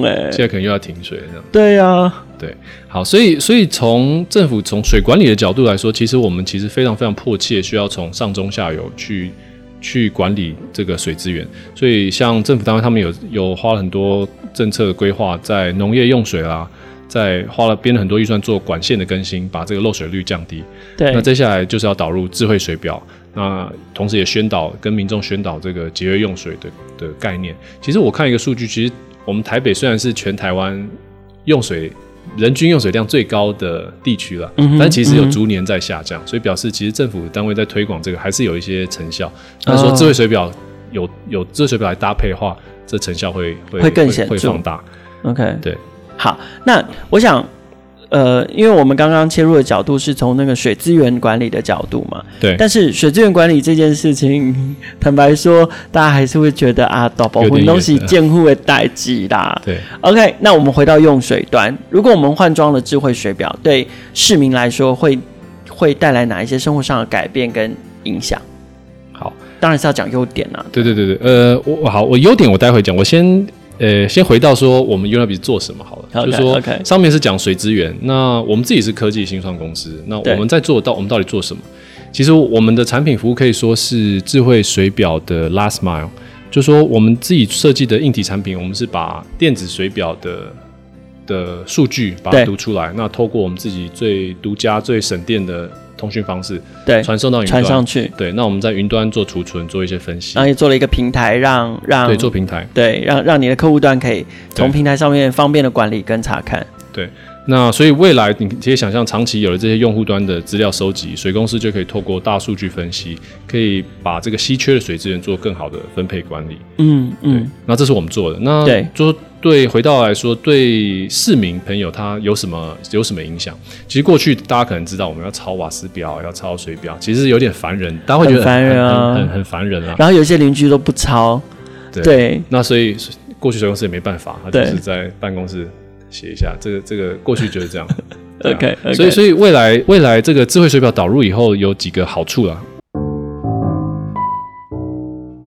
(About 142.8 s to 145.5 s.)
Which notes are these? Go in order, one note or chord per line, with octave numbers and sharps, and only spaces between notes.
D2
A1
G#1
B5
B1